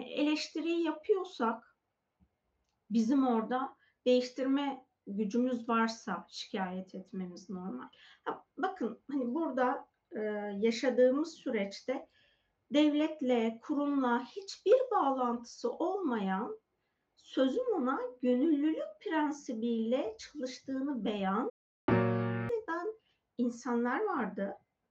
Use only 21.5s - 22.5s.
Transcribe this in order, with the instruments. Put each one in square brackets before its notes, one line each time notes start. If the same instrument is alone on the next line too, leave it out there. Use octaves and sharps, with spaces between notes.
[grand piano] A#2 F#3 A#3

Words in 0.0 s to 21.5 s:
eleştiriyi yapıyorsak bizim orada değiştirme gücümüz varsa şikayet etmemiz normal. Bakın hani burada e, yaşadığımız süreçte devletle, kurumla hiçbir bağlantısı olmayan sözüm ona gönüllülük prensibiyle çalıştığını beyan